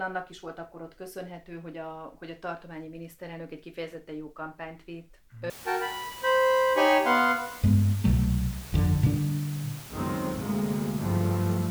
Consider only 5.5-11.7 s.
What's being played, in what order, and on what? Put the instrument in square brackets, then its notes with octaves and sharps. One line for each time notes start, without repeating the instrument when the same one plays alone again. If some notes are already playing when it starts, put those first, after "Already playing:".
[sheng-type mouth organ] F#4 A#4 G5 A5
B5
C5 B5
D#4 G4 C#5 G#5 B5 C#6
B3 F5 F#5 C6
[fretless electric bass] G2 G#3 B3
C2 B2 F#3 A3
G1 F2 D3
A#2 D3 G3 D4
[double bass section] G1 C#2 F#2 D#3 G#3 C4
D2 C3 G#3 A#3
F#1 G2 F3 G3 A3